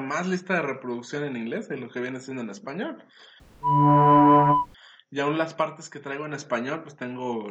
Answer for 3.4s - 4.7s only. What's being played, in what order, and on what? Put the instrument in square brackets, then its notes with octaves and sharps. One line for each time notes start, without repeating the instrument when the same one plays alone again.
[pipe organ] D3 [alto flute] B5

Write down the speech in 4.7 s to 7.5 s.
Y aún las partes que traigo en español, pues tengo,